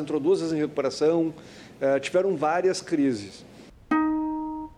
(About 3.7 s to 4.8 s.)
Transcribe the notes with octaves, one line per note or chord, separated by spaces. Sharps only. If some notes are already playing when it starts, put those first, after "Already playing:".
D#4